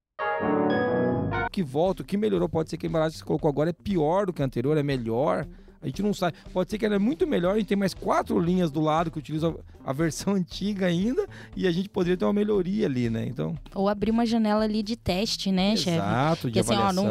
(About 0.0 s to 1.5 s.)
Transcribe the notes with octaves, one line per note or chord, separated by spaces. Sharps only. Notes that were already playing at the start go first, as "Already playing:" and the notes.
G#4 A#4 C#5 D#5
F#2 A2 D3 F#3
B3 G#6
F#2 B2 E3
G#1
F4 A#4 F#5